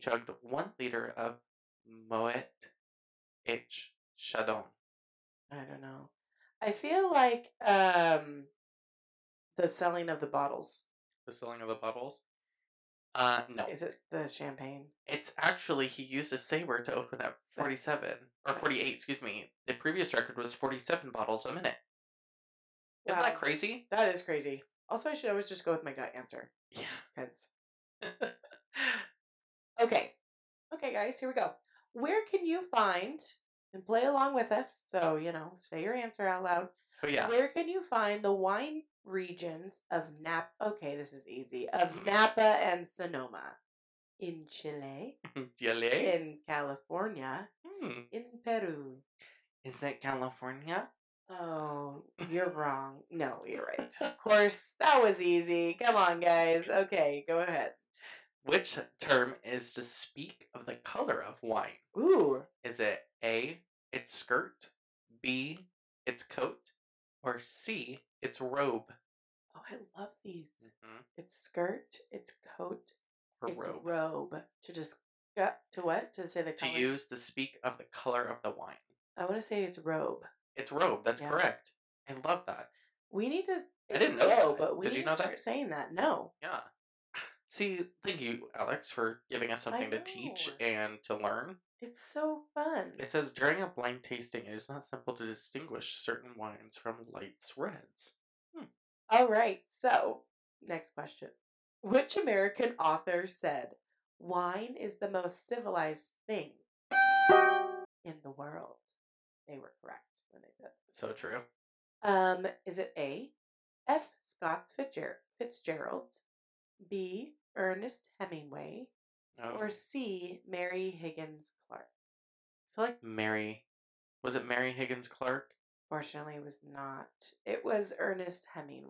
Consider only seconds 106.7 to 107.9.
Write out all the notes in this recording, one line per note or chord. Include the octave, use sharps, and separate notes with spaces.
G5
F#4 G4 D#5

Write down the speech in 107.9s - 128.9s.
in the world? They were correct when they said this. So true. Um, is it A, F. Scott Fitzgerald, B. Ernest Hemingway, No. or C. Mary Higgins Clark? I feel like Mary. Was it Mary Higgins Clark? Fortunately, it was not. It was Ernest Hemingway.